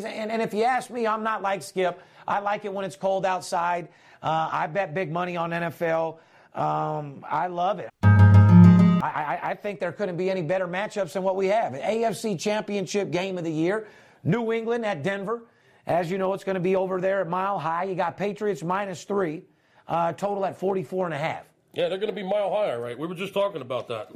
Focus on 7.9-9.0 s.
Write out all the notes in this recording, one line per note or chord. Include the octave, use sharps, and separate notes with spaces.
G#2
G#2
G#2
F3
G#3
G#3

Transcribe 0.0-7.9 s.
And, and if you ask me, I'm not like Skip. I like it when it's cold outside. Uh, I bet big money on NFL. Um, I love it.